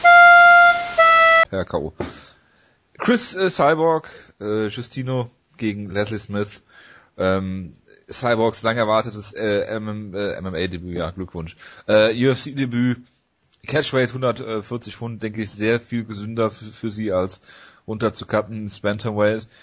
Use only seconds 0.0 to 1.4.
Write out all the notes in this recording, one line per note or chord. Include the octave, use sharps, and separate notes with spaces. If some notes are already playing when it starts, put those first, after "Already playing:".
F5
E5